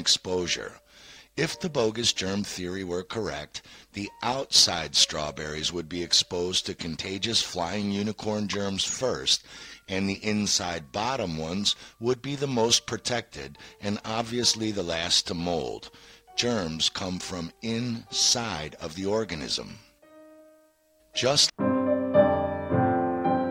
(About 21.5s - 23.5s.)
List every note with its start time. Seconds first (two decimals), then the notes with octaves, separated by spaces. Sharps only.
21.59 G2 G3 C4
21.86 D5
22.14 F2 D3 G3 D5
22.70 A2 F3 A3 C4
23.24 G2 F3 C4 G5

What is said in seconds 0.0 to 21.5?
exposure. If the bogus germ theory were correct, the outside strawberries would be exposed to contagious flying unicorn germs first, and the inside bottom ones would be the most protected and obviously the last to mold. Germs come from inside of the organism. Just